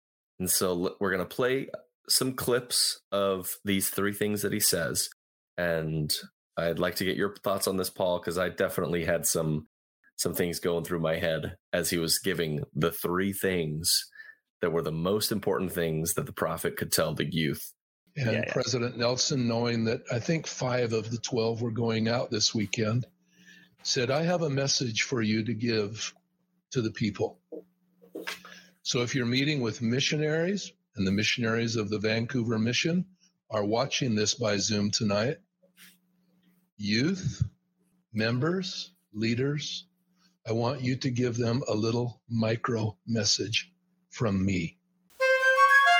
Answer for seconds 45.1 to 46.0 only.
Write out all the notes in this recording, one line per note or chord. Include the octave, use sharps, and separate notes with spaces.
C5
G6
C#6
G#6
F5